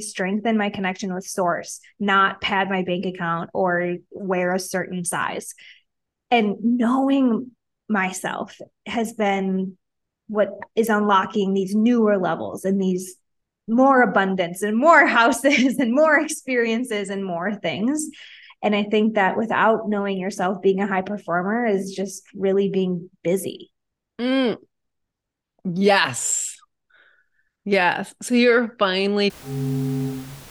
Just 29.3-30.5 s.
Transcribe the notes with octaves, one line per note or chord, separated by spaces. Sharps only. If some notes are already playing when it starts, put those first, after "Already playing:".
C#3 C4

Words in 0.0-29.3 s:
strengthen my connection with source, not pad my bank account or wear a certain size. And knowing myself has been what is unlocking these newer levels and these more abundance and more houses and more experiences and more things. And I think that without knowing yourself, being a high performer is just really being busy. Mm. Yes. Yes. So you're finally